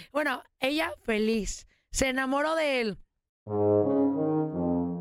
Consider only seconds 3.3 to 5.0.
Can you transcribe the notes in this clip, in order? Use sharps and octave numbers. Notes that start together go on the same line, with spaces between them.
G#2
C#3
D#3
F2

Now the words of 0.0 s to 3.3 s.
Bueno, ella feliz, se enamoró de él,